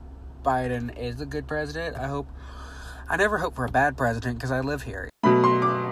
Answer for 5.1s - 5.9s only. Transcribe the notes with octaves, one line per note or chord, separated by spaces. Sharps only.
B2 F#3 A3 B5
C6
D6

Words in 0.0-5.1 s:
Biden is a good president. I hope. I never hope for a bad president because I live here.